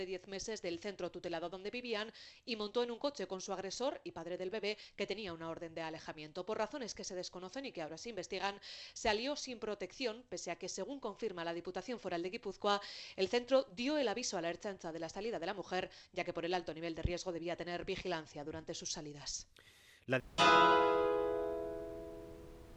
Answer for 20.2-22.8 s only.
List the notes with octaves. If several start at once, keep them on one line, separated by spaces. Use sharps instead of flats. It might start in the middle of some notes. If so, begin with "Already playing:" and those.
E4 F4 G#4 B4 E5 F5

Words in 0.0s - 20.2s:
10 meses del centro tutelado donde vivían y montó en un coche con su agresor y padre del bebé que tenía una orden de alejamiento. Por razones que se desconocen y que ahora se investigan, salió sin protección, pese a que, según confirma la Diputación Foral de Guipúzcoa, el centro dio el aviso a la herchancha de la salida de la mujer, ya que por el alto nivel de riesgo debía tener vigilancia durante sus salidas. La